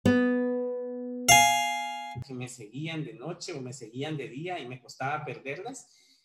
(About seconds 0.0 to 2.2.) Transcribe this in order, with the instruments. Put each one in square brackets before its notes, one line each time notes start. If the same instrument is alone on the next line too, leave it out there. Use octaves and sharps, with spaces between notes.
[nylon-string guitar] B3
[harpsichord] F5 G#5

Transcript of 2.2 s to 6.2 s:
que me seguían de noche o me seguían de día y me costaba perderlas.